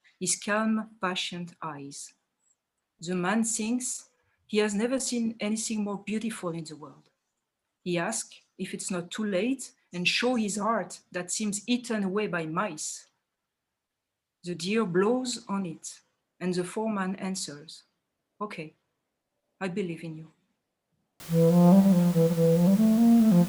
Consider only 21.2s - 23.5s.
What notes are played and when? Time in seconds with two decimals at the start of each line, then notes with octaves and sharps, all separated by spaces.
21.29 E3
21.50 F3
21.72 G3
21.83 G3
21.92 F3
22.13 E3
22.29 F3
22.35 E3
22.56 F3
22.67 G3
22.77 A3
22.97 A#3
23.20 A3
23.31 F3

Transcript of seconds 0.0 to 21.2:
his calm, patient eyes. The man thinks he has never seen anything more beautiful in the world. He asks if it's not too late and show his heart that seems eaten away by mice. The deer blows on it, and the foreman answers, Okay, I believe in you.